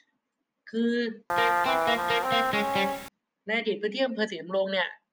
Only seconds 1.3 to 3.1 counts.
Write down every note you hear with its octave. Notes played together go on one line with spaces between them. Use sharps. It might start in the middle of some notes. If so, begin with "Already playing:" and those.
Already playing: F3
A#3
E3 C4
A#3
F3
A#3
C4
A#3
G#3 C#4
G3